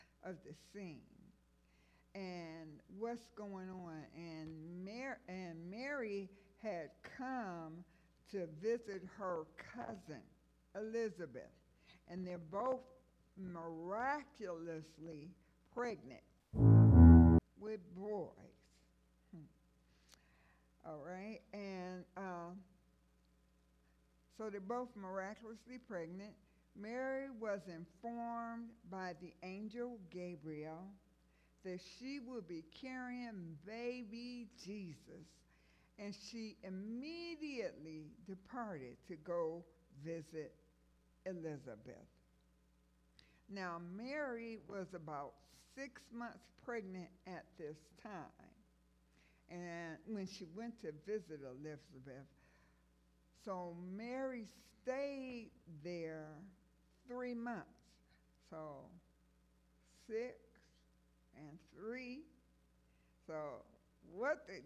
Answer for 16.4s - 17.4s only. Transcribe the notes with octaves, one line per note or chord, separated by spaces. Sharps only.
A1
E2